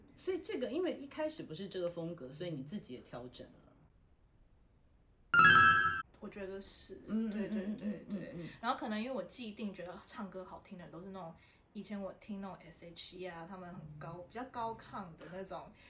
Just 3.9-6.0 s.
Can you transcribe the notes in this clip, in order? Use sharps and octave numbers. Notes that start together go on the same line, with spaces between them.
F6
E6
G#6
G6
E6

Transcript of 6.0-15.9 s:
我觉得是，嗯，对对对对。然后可能因为我既定觉得唱歌好听的人都是那种 以前我听那种 S.H.E 啊，他们很高、比较高亢的那种，